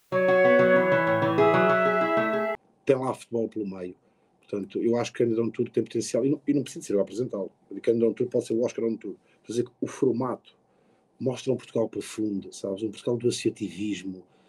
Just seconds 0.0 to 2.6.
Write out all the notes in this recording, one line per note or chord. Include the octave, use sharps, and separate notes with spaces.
F#3 C#5
F#4
B3
F#3
E3
E3
A2
E3
G#4 E5
F#3
F#3
G#4
E4
A3
G#4